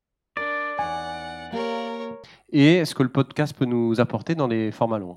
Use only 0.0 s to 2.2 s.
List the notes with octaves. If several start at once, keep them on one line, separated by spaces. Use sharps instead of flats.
D4 A#4 D5
E2 D#4 C#5 F#5 G#5
A#3 G4 A#4 C#5 F5